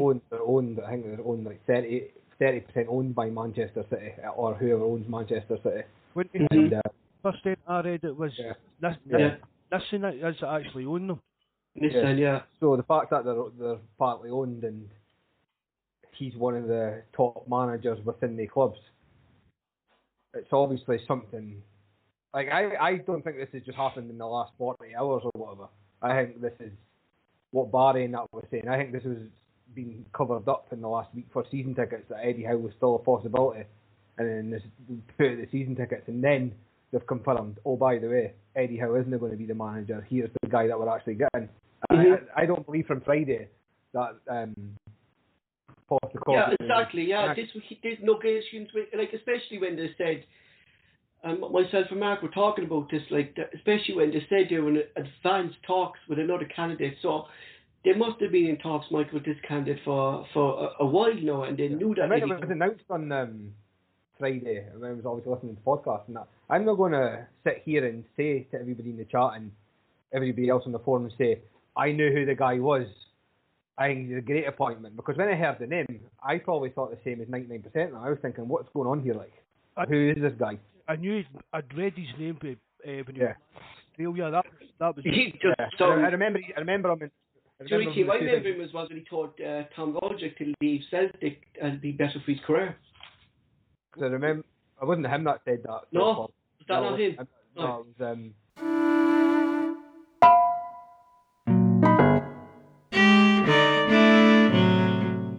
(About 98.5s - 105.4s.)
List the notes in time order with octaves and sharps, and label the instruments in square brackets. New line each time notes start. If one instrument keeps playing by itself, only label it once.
[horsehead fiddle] D4 E4
[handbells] F5 B5
[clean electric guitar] A#2 F#3
[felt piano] D#4 B5
[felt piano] G1 [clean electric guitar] G#4
[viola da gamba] G#3 G4
D3 D#4 D5
A3 D4 E4
A2 C3 F#3